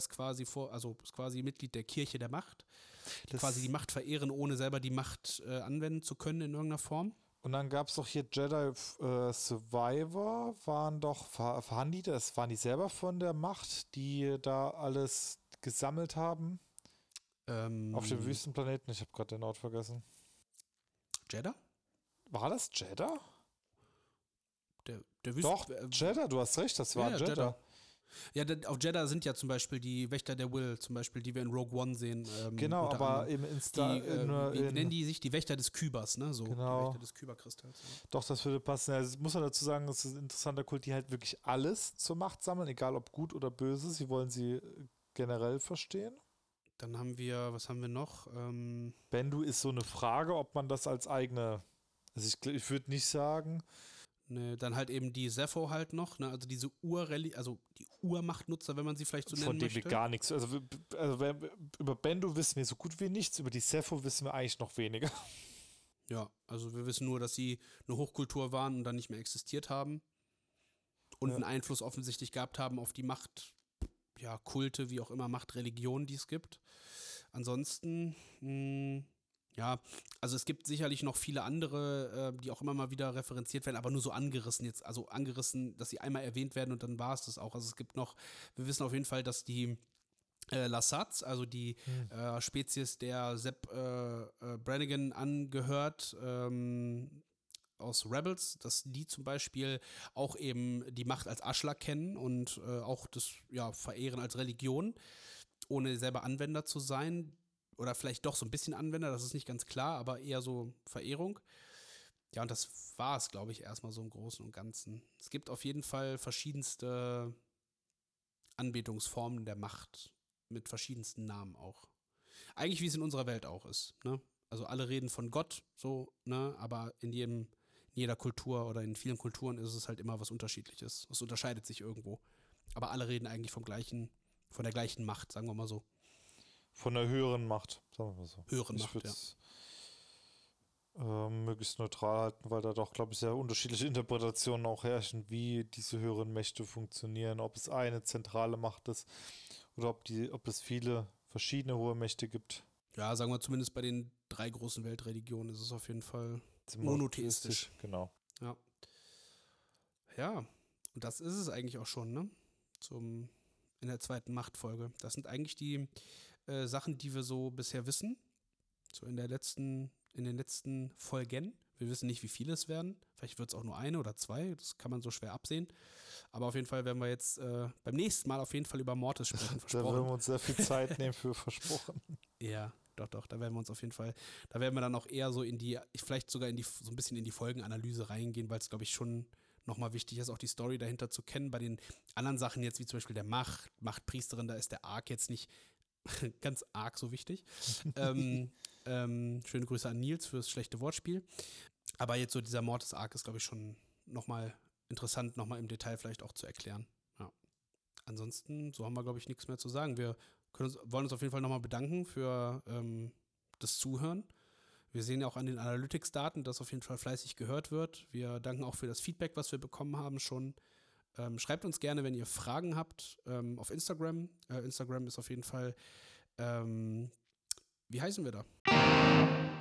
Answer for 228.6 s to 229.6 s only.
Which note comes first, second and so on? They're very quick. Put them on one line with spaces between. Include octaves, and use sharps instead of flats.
G4 A#3 D#3 C4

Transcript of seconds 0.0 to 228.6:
ist quasi vor, also ist quasi Mitglied der Kirche der Macht. Die quasi die Macht verehren, ohne selber die Macht äh, anwenden zu können in irgendeiner Form. und dann gab es doch hier Jedi äh, Survivor, waren doch, war- waren die das, waren die selber von der Macht, die da alles gesammelt haben Ähm, auf dem Wüstenplaneten? Ich habe gerade den Ort vergessen. Jeddah? War das Jeddah? Der, der Doch, äh, Jeddah, du hast recht, das war ja, Jeddah. Jeddah. Ja, auf Jeddah sind ja zum Beispiel die Wächter der Will, zum Beispiel, die wir in Rogue One sehen. ähm, Genau, aber anderem. im Insta, die, äh, in, wie in, nennen die sich? Die Wächter des Kybers, ne? So, Genau. die Wächter des Kyberkristalls. Ja. Doch, das würde passen. Ja, es muss man dazu sagen, es ist ein interessanter Kult, die halt wirklich alles zur Macht sammeln, egal ob gut oder böse. Sie wollen sie äh, generell verstehen. Dann haben wir, was haben wir noch? Ähm, Bendu ist so eine Frage, ob man das als eigene. Also ich, ich würde nicht sagen. ne, dann halt eben die Sepho halt noch, ne? Also diese Urreli also die Urmachtnutzer, wenn man sie vielleicht so von nennen dem möchte. wir gar nichts. Also, wir- also wenn- über Bendu wissen wir so gut wie nichts, über die Sepho wissen wir eigentlich noch weniger. Ja, also wir wissen nur, dass sie eine Hochkultur waren und dann nicht mehr existiert haben. Und Ja. einen Einfluss offensichtlich gehabt haben auf die Macht, ja, Kulte, wie auch immer, Machtreligionen, die es gibt. Ansonsten, mh, ja, also es gibt sicherlich noch viele andere, äh, die auch immer mal wieder referenziert werden, aber nur so angerissen jetzt, also angerissen, dass sie einmal erwähnt werden und dann war es das auch. Also es gibt noch, wir wissen auf jeden Fall, dass die äh, Lassats, also die äh, Spezies, der Sepp äh, äh, Brannigan angehört, ähm, aus Rebels, dass die zum Beispiel auch eben die Macht als Aschler kennen und äh, auch das ja, verehren als Religion, ohne selber Anwender zu sein. Oder vielleicht doch so ein bisschen Anwender, das ist nicht ganz klar, aber eher so Verehrung. Ja, und das war es, glaube ich, erstmal so im Großen und Ganzen. Es gibt auf jeden Fall verschiedenste Anbetungsformen der Macht mit verschiedensten Namen auch. Eigentlich wie es in unserer Welt auch ist. Ne? Also alle reden von Gott, so, ne? aber in jedem, in jeder Kultur oder in vielen Kulturen ist es halt immer was Unterschiedliches. Es unterscheidet sich irgendwo. Aber alle reden eigentlich vom gleichen, von der gleichen Macht, sagen wir mal so. Von der höheren Macht, sagen wir mal so. Höheren ich Macht, würde ja. ähm, möglichst neutral halten, weil da doch, glaube ich, sehr unterschiedliche Interpretationen auch herrschen, wie diese höheren Mächte funktionieren, ob es eine zentrale Macht ist oder ob, die, ob es viele verschiedene hohe Mächte gibt. Ja, sagen wir zumindest bei den drei großen Weltreligionen ist es auf jeden Fall Monotheistisch. Genau. Ja. Ja. und das ist es eigentlich auch schon, ne? Zum, in der zweiten Machtfolge. Das sind eigentlich die äh, Sachen, die wir so bisher wissen. So in der letzten, in den letzten Folgen. Wir wissen nicht, wie viele es werden. Vielleicht wird es auch nur eine oder zwei. Das kann man so schwer absehen. Aber auf jeden Fall werden wir jetzt äh, beim nächsten Mal auf jeden Fall über Mortis sprechen. da werden wir uns sehr viel Zeit nehmen für versprochen. Ja, doch, doch. Da werden wir uns auf jeden Fall, da werden wir dann auch eher so in die, vielleicht sogar in die, so ein bisschen in die Folgenanalyse reingehen, weil es, glaube ich, schon nochmal wichtig ist, auch die Story dahinter zu kennen. Bei den anderen Sachen jetzt, wie zum Beispiel der Macht, Machtpriesterin, da ist der Arc jetzt nicht ganz arg so wichtig. ähm, ähm, schöne Grüße an Nils fürs schlechte Wortspiel. Aber jetzt so dieser Mortis-Arc ist, glaube ich, schon nochmal interessant, nochmal im Detail vielleicht auch zu erklären. Ja. Ansonsten, so haben wir, glaube ich, nichts mehr zu sagen. Wir uns, wollen uns auf jeden Fall nochmal bedanken für ähm, das Zuhören. Wir sehen ja auch an den Analytics-Daten, dass auf jeden Fall fleißig gehört wird. Wir danken auch für das Feedback, was wir bekommen haben schon. Ähm, schreibt uns gerne, wenn ihr Fragen habt, ähm, auf Instagram. Äh, Instagram ist auf jeden Fall, ähm, wie heißen wir da?